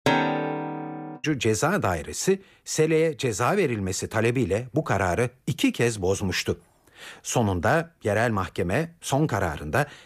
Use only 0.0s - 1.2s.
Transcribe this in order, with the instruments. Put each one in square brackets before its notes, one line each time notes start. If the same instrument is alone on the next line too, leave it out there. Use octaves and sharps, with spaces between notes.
[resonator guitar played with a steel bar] D#3 G3 B3 C#4 A4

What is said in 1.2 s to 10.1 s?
Ceza Dairesi Selek'e ceza verilmesi talebiyle bu kararı iki kez bozmuştu. Sonunda yerel mahkeme son kararında